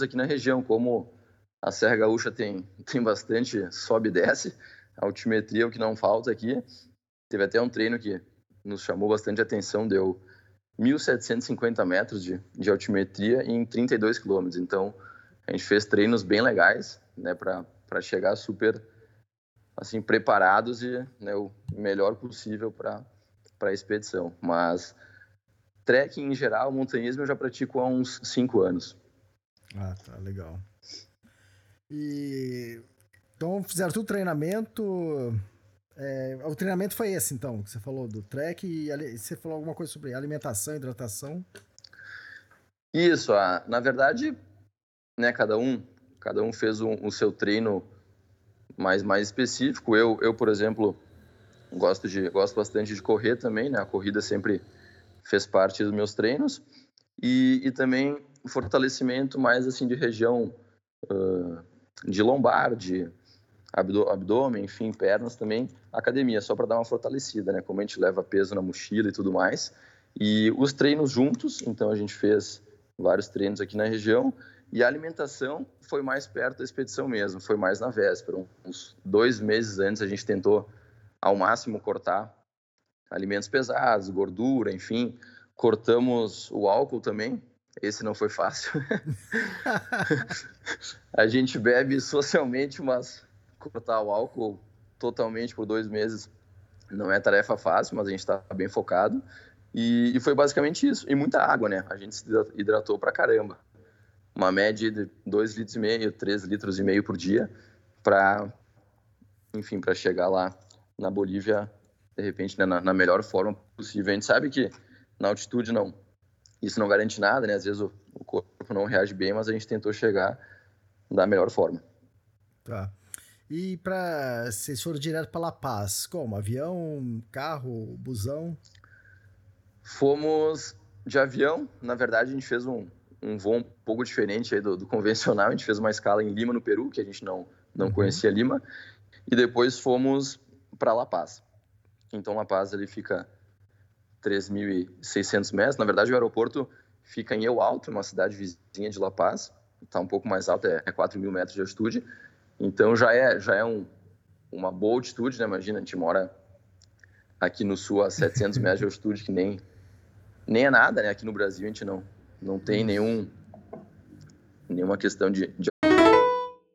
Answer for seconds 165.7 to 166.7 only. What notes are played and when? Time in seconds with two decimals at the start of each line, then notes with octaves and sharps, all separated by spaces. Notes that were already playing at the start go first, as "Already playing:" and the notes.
165.83 D#4
165.90 F#4
165.98 E4
166.05 A4
166.13 B4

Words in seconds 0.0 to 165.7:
aqui na região, como a Serra Gaúcha tem, tem bastante sobe e desce. A altimetria é o que não falta aqui. Teve até um treino que nos chamou bastante atenção, deu 1.750 metros de, de altimetria em 32 quilômetros. Então, a gente fez treinos bem legais, né, para chegar super assim preparados e né, o melhor possível para a expedição. Mas trekking em geral, montanhismo eu já pratico há uns 5 anos. Ah, tá legal. E então fizeram tudo treinamento. É, o treinamento foi esse, então, que você falou do trek e você falou alguma coisa sobre alimentação, hidratação. Isso, a, na verdade, né, cada um, cada um fez o um, um seu treino mais mais específico. Eu, eu, por exemplo, gosto de gosto bastante de correr também, né? A corrida sempre fez parte dos meus treinos e, e também fortalecimento mais assim de região uh, de lombar, de abdômen, enfim, pernas também, academia, só para dar uma fortalecida, né? Como a gente leva peso na mochila e tudo mais. E os treinos juntos, então a gente fez vários treinos aqui na região E a alimentação foi mais perto da expedição mesmo, foi mais na véspera. Uns dois meses antes a gente tentou ao máximo cortar alimentos pesados, gordura, enfim. Cortamos o álcool também, esse não foi fácil. a gente bebe socialmente, mas cortar o álcool totalmente por dois meses não é tarefa fácil, mas a gente está bem focado. E, e, foi basicamente isso. E muita água, né? A gente se hidratou pra caramba. Uma média de 2 litros e meio, 3 litros e meio por dia para, enfim, para chegar lá na Bolívia, de repente, né, na, na, melhor forma possível. A gente sabe que na altitude não, isso não garante nada, né? Às vezes o, o corpo não reage bem, mas a gente tentou chegar da melhor forma. Tá. E para vocês foram direto para La Paz, como? Avião, carro, busão? Fomos de avião. Na verdade, a gente fez um, um voo um pouco diferente do, do, convencional. A gente fez uma escala em Lima, no Peru, que a gente não, não uhum. conhecia Lima. E depois fomos para La Paz. Então, La Paz ele fica 3.600 metros. Na verdade, o aeroporto fica em El Alto, uma cidade vizinha de La Paz. Está um pouco mais alto, é, é 4 mil metros de altitude. Então já é, já é um, uma boa altitude, né? Imagina, a gente mora aqui no sul a 700 metros de altitude, que nem, nem é nada, né? Aqui no Brasil a gente não, não tem nenhum, nenhuma questão de, de